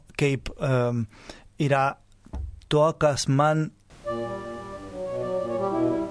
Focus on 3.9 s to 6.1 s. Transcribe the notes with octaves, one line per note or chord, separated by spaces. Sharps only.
A#2 D5
G3
A#2
G3
G2
F#3
B2 C#5
F#3 D5
A#2 D5
C#5
G3
G4
B2 E4
G3 E4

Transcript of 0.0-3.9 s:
kaip um, yra to, kas man